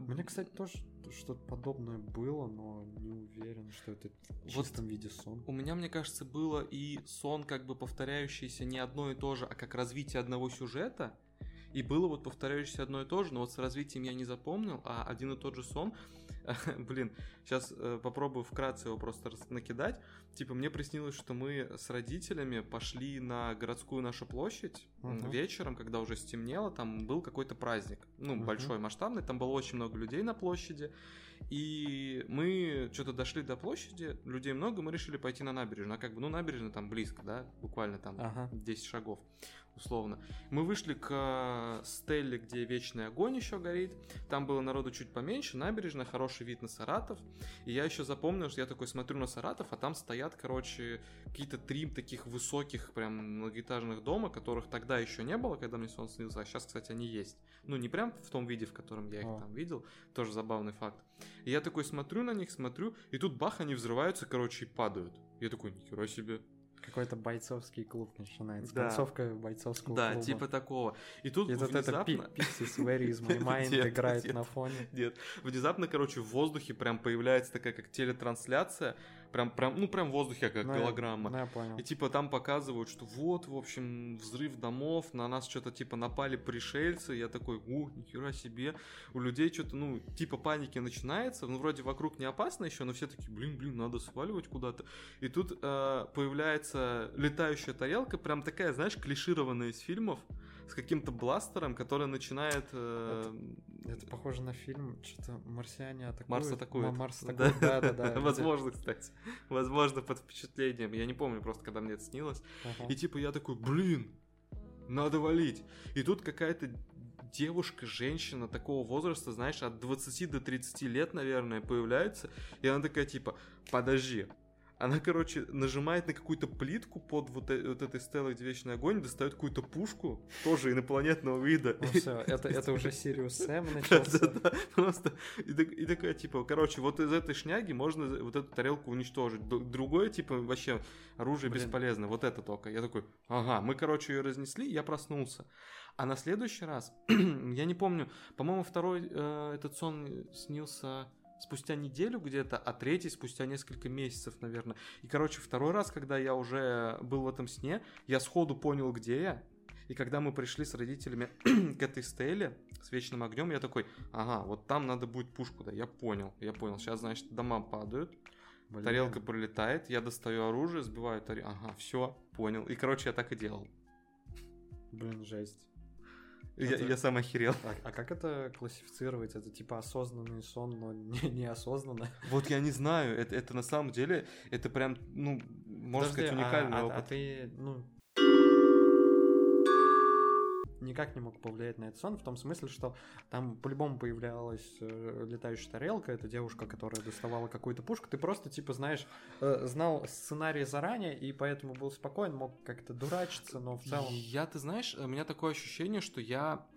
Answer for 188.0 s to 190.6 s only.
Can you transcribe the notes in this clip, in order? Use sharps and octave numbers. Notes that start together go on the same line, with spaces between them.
C#4 D4 F4 G4 B4
F#4 G#4 C#6 D6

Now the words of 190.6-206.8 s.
никак не мог повлиять на этот сон, в том смысле, что там по-любому появлялась э, летающая тарелка, это девушка, которая доставала какую-то пушку, ты просто, типа, знаешь, э, знал сценарий заранее, и поэтому был спокоен, мог как-то дурачиться, но в целом... Я, ты знаешь, у меня такое ощущение, что я